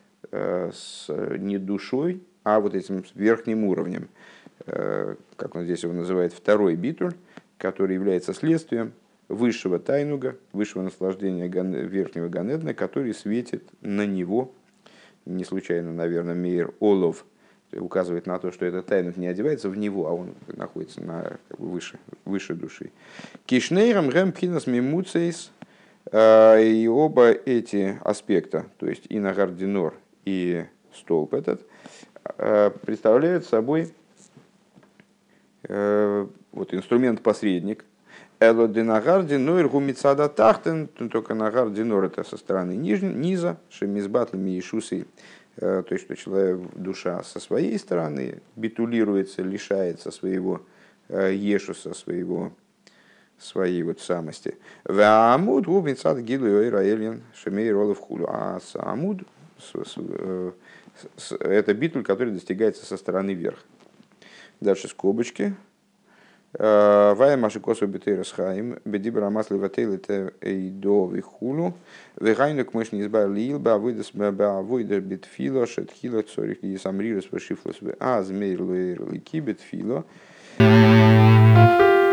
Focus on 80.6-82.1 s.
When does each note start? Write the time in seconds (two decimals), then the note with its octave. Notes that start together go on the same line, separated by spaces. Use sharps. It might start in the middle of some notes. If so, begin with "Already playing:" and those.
Already playing: A2 G4
81.55 F4
81.79 G4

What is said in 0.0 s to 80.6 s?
э, с, не душой, а вот этим верхним уровнем. Э, как он здесь его называет, второй битуль, который является следствием высшего тайнуга, высшего наслаждения верхнего Ганедна, который светит на него, не случайно, наверное, Мейер Олов указывает на то, что этот тайнуг не одевается в него, а он находится на, как бы, выше, выше души. Кишнейрам гэм пхинас мимуцейс, э, и оба эти аспекта, то есть и Нагардинор, и столб этот, э, представляют собой вот инструмент посредник. Эло динагарди нойр гумицада тахтен, только нагарди нор это со стороны низа, шемизбатлами и шусы, э, то есть что человек, душа со своей стороны битулируется, лишается своего э, ешуса, своего своей вот самости. Вамуд гумицад гилу и раэльен шемей ролов хулю. А самуд это битуль, который достигается со стороны вверх. Дальше скобочки. Э, Вая маши косу бетейрас хаим, бедибра масли ватейли те эйдо вихулу, вегайну к мышни избар лил, ба выдас ба выдас битфило, шетхило цорих и самрирус вышифлос в а змейр лики битфило,